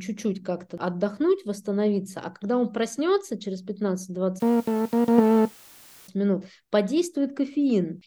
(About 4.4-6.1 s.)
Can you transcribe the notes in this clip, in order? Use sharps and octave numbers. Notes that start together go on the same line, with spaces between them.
A#3
A3
A#3
A#3
A3